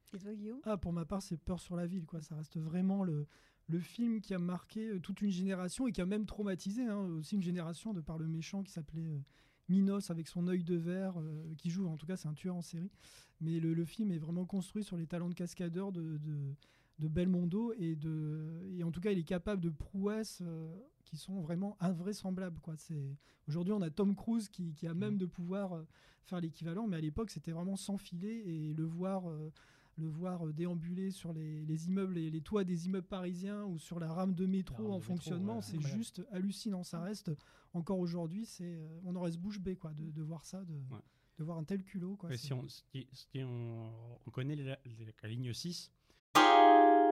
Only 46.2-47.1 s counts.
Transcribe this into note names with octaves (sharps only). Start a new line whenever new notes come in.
D#4 F4 G4 G#4 C#5